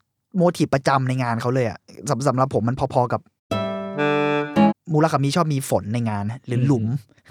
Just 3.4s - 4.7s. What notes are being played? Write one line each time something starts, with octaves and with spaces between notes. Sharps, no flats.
G3 E5
D3
E3 G#3 C#4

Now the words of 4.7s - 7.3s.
มูลคามิชอบมีฝนในงานนะหรือหลุม